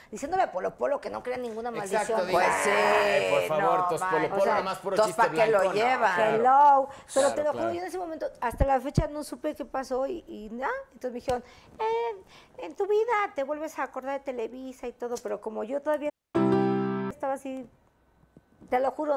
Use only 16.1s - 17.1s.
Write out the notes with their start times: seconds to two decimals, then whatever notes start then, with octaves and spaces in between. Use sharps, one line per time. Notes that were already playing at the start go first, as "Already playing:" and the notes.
16.35 C3 G3 E4
16.52 G4